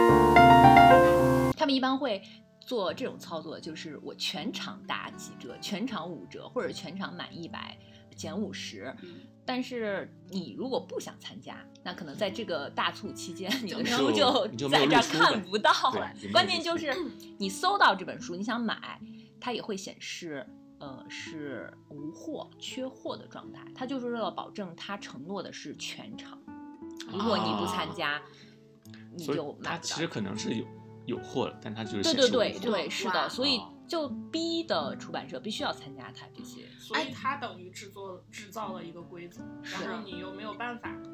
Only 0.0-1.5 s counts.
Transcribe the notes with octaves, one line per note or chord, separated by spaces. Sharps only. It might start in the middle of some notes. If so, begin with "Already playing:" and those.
Already playing: A#3 F4 A#5
D2
C3 F5
A#5
D2 G5
F5
F4 C5
C3